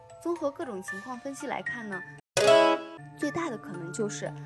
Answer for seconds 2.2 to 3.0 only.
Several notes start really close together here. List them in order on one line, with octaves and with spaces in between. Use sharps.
F#3 G#3 C#4 E4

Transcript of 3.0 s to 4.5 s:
最大的可能就是